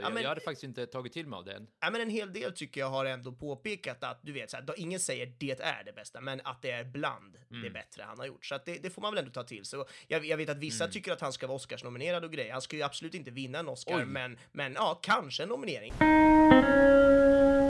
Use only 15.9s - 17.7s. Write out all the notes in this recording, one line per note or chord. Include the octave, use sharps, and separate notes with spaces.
D#4
C4
C#4